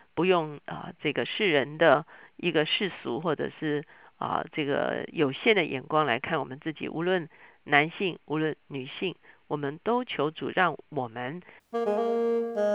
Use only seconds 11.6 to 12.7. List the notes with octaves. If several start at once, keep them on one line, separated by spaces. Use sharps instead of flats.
A#3
G#3
A#3
G#3